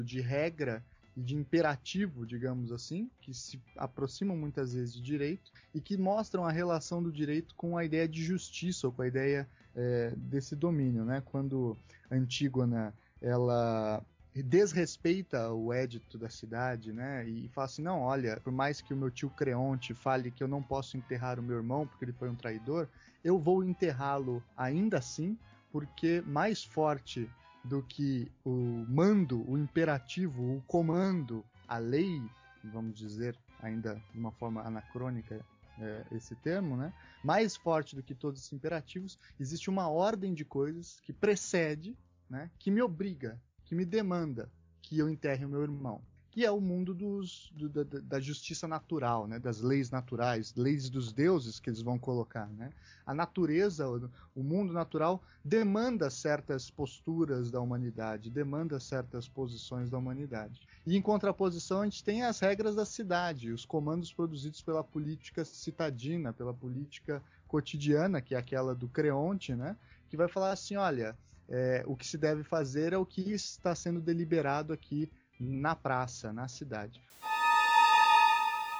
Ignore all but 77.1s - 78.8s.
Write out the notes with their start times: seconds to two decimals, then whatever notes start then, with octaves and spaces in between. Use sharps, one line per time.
77.25 A5 A#5 D#6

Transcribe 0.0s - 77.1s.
de regra e de imperativo, digamos assim, que se aproximam muitas vezes de direito e que mostram a relação do direito com a ideia de justiça ou com a ideia é, desse domínio, né? Quando Antígona ela desrespeita o édito da cidade, né? E fala assim: não, olha, por mais que o meu tio Creonte fale que eu não posso enterrar o meu irmão porque ele foi um traidor, eu vou enterrá-lo ainda assim, porque mais forte do que o mando, o imperativo, o comando, a lei, vamos dizer, ainda de uma forma anacrônica é, esse termo, né? Mais forte do que todos os imperativos, existe uma ordem de coisas que precede, né? Que me obriga que me demanda que eu enterre o meu irmão. Que é o mundo dos, do, da, da, justiça natural, né? das leis naturais, leis dos deuses que eles vão colocar. Né? A natureza, o mundo natural, demanda certas posturas da humanidade, demanda certas posições da humanidade. E em contraposição, a gente tem as regras da cidade, os comandos produzidos pela política citadina, pela política cotidiana, que é aquela do Creonte, né? que vai falar assim: olha é, o que se deve fazer é o que está sendo deliberado aqui na praça, na cidade.